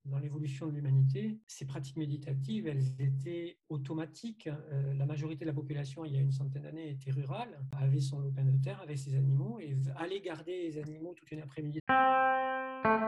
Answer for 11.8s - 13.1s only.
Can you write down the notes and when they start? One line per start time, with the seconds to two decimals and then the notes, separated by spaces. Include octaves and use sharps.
11.89 C4
12.85 A3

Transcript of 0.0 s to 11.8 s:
Dans l'évolution de l'humanité, ces pratiques méditatives, elles étaient automatiques. Euh, la majorité de la population, il y a une centaine d'années, était rurale, avait son lopin de terre, avait ses animaux, et allait garder les animaux toute une après-midi